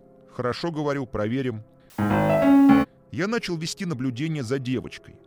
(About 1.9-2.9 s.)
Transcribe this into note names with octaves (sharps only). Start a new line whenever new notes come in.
G#2
G#1
E5
C#4
D2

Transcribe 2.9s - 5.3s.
Я начал вести наблюдение за девочкой.